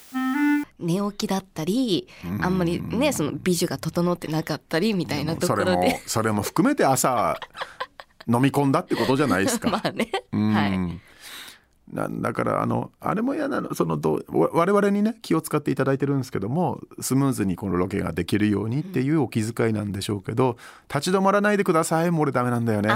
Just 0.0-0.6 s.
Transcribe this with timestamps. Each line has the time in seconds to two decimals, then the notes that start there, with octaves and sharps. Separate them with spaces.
0.14 C4
0.34 D4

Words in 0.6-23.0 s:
寝起きだったりあんまりねその美女が整ってなかったりみたいなとこそれもろでそれも含めて朝飲み込んだってことじゃないですか。まあね。うん。はい。なだからあのあれも嫌なのそのど我々にね気を使っていただいてるんですけどもスムーズにこのロケができるようにっていうお気遣いなんでしょうけど、立ち止まらないでくださいもう俺ダメなんだよね